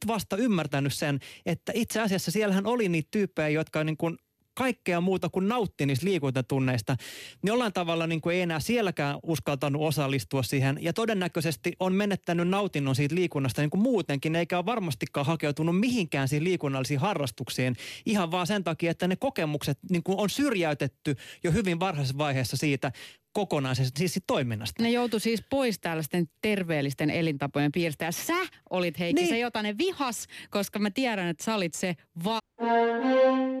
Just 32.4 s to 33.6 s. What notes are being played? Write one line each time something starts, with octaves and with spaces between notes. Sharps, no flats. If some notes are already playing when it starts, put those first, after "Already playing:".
A#3
C4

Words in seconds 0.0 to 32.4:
vasta ymmärtänyt sen, että itse asiassa siellähän oli niitä tyyppejä, jotka niin kuin kaikkea muuta kuin nautti niistä liikuntatunneista, niin jollain tavalla niin kuin ei enää sielläkään uskaltanut osallistua siihen. Ja todennäköisesti on menettänyt nautinnon siitä liikunnasta niin kuin muutenkin, eikä ole varmastikaan hakeutunut mihinkään siihen liikunnallisiin harrastuksiin. Ihan vaan sen takia, että ne kokemukset niin kuin on syrjäytetty jo hyvin varhaisessa vaiheessa siitä kokonaisesta siis toiminnasta. Ne joutu siis pois tällaisten terveellisten elintapojen piiristä. Ja sä olit Heikki Niin. se, jota ne vihas, koska mä tiedän, että sä olit se